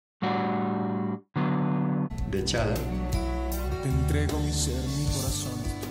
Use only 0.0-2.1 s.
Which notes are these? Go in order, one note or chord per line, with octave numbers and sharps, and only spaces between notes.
A2 G3 D4 F#4
D3 F#3 B3